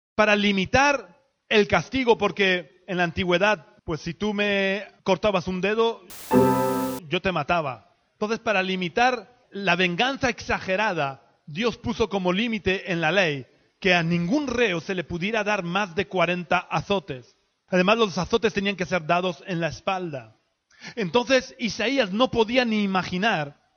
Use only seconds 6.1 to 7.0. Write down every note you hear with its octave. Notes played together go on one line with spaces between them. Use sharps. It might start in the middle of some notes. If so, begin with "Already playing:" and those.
C3 G3 B3 A5